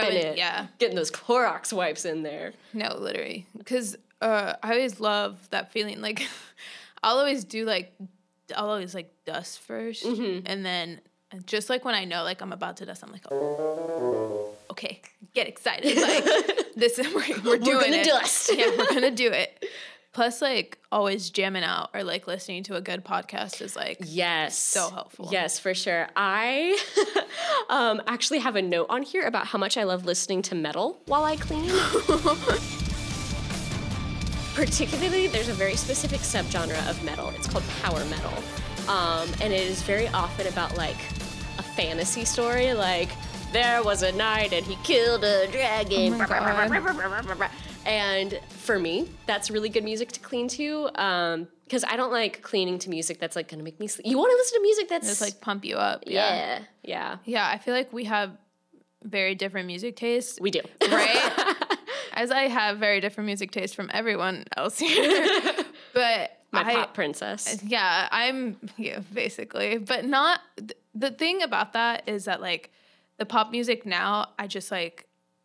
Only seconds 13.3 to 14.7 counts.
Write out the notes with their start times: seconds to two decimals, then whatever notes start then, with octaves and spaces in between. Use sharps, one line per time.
13.31 C#3
13.41 D3
13.58 D#3
13.77 E3
13.88 E3
13.99 B2
14.12 A2
14.29 G#2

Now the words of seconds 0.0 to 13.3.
scrubbing- it, yeah. getting those Clorox wipes in there. No, literally. Because uh, I always love that feeling. Like, I'll always do like, I'll always like dust 1st Mm-hmm. and then just like when I know like I'm about to dust, I'm like,